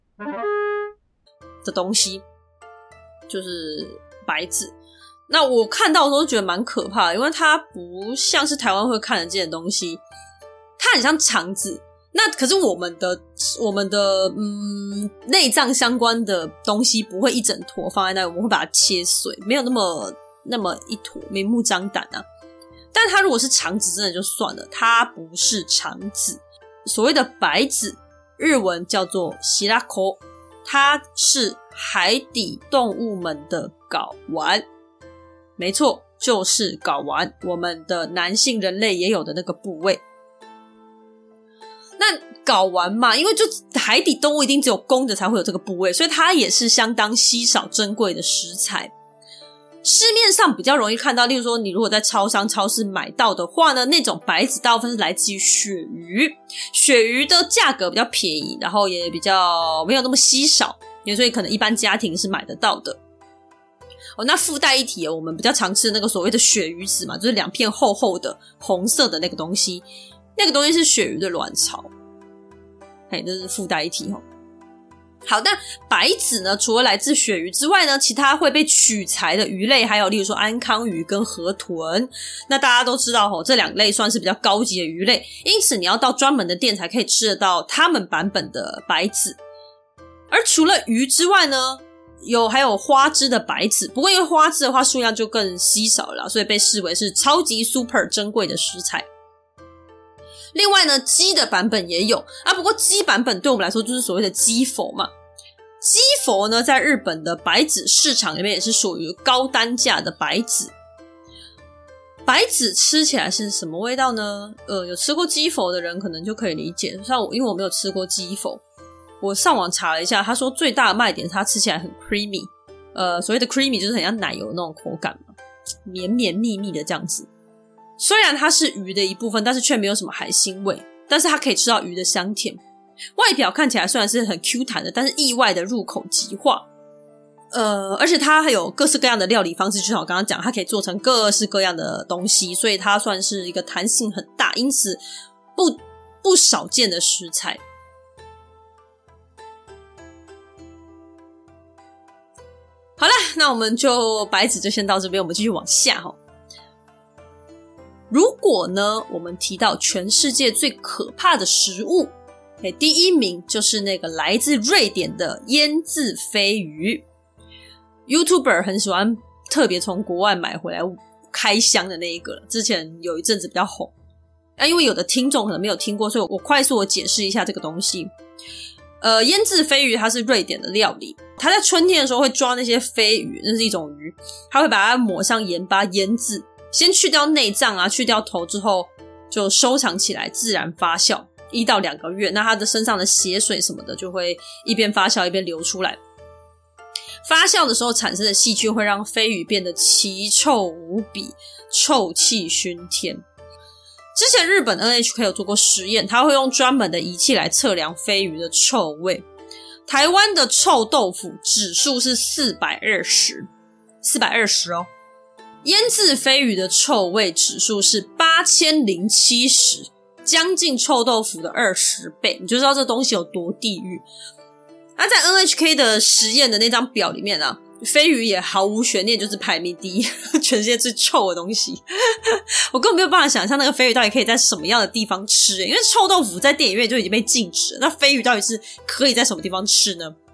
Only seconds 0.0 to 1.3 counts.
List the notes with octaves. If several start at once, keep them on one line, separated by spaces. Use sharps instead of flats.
G#3
D4
G3
A#3
G#4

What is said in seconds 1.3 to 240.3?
的东西，就是白子。那我看到的时候觉得蛮可怕的，因为它不像是台湾会看得见的东西，它很像肠子。那可是我们的我们的嗯内脏相关的东西不会一整坨放在那里，我们会把它切碎，没有那么那么一坨明目张胆啊。但它如果是肠子，真的就算了，它不是肠子。所谓的白子，日文叫做シラコ，它是海底动物们的睾丸。没错，就是睾丸，我们的男性人类也有的那个部位。那睾丸嘛，因为就海底动物一定只有公的才会有这个部位，所以它也是相当稀少珍贵的食材。市面上比较容易看到，例如说你如果在超商、超市买到的话呢，那种白子大部分是来自于鳕鱼，鳕鱼的价格比较便宜，然后也比较没有那么稀少，所以可能一般家庭是买得到的。哦，那附带一提，我们比较常吃的那个所谓的鳕鱼子嘛，就是两片厚厚的红色的那个东西。那个东西是鳕鱼的卵巢，嘿，这是附带一提哦。好，那白子呢？除了来自鳕鱼之外呢，其他会被取材的鱼类还有，例如说安康鱼跟河豚。那大家都知道哦，这两类算是比较高级的鱼类，因此你要到专门的店才可以吃得到他们版本的白子。而除了鱼之外呢，有还有花枝的白子，不过因为花枝的话数量就更稀少了，所以被视为是超级 super 珍贵的食材。另外呢，鸡的版本也有啊，不过鸡版本对我们来说就是所谓的鸡佛嘛。鸡佛呢，在日本的白子市场里面也是属于高单价的白子。白子吃起来是什么味道呢？呃，有吃过鸡佛的人可能就可以理解。像我，因为我没有吃过鸡佛，我上网查了一下，他说最大的卖点是它吃起来很 creamy，呃，所谓的 creamy 就是很像奶油那种口感嘛，绵绵密密的这样子。虽然它是鱼的一部分，但是却没有什么海腥味。但是它可以吃到鱼的香甜，外表看起来虽然是很 Q 弹的，但是意外的入口即化。呃，而且它还有各式各样的料理方式，就像我刚刚讲，它可以做成各式各样的东西，所以它算是一个弹性很大，因此不不少见的食材。好了，那我们就白纸就先到这边，我们继续往下哈。如果呢，我们提到全世界最可怕的食物，第一名就是那个来自瑞典的腌制飞鱼。YouTuber 很喜欢 特别从国外买回来开箱的那一个，之前有一阵子比较红。啊，因为有的听众可能没有听过，所以我快速的解释一下这个东西。呃，腌制飞鱼它是瑞典的料理，它在春天的时候会抓那些飞鱼，那是一种鱼，它会把它抹上盐巴腌制，先去掉内脏啊，去掉头之后就收藏起来，自然发酵一到两个月，那它的身上的血水什么的就会一边发酵一边流出来。发酵的时候产生的细菌会让飞鱼变得奇臭无比，臭气熏天。之前日本 NHK 有做过实验，他会用专门的仪器来测量飞鱼的臭味。台湾的臭豆腐指数是四百二十，四百二十哦。腌制飞鱼的臭味指数是八千零七十，将近臭豆腐的二十倍，你就知道这东西有多地狱。那在 NHK 的实验的那张表里面啊，飞鱼也毫无悬念，就是排名第一，全世界最臭的东西。我根本没有办法想象那个飞鱼到底可以在什么样的地方吃，因为臭豆腐在电影院就已经被禁止了。那飞鱼到底是可以在什么地方吃呢？